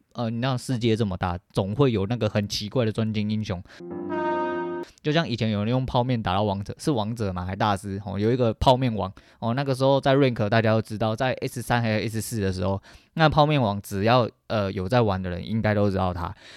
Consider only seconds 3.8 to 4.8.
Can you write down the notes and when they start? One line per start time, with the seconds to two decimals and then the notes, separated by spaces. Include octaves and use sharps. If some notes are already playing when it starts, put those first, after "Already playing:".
Already playing: F3 C4
3.91 G2
4.11 D#4 F4
4.31 C4
4.52 F3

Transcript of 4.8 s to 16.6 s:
就像以前有人用泡面打到王者，是王者吗？还大师哦，有一个泡面王哦，那个时候在 rank 大家都知道，在 S 三还是 S 四的时候，那泡面王只要呃有在玩的人，应该都知道他。